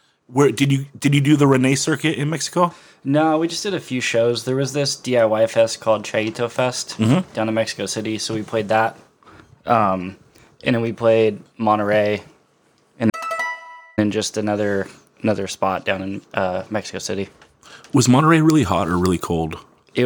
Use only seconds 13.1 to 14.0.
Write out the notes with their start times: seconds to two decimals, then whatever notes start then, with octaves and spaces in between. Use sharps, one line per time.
13.14 E5
13.22 E6
13.31 E5
13.39 B5